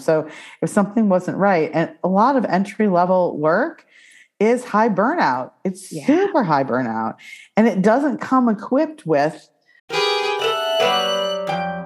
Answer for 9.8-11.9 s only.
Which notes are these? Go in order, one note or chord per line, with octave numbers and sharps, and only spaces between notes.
G4 G#4 A#4 B4
A4 E5 F#5 F#6
F#3 G3 A#3 B4 F#5
F2 G5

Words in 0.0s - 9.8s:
So if something wasn't right, and a lot of entry level work is high burnout. It's yeah. super high burnout. And it doesn't come equipped with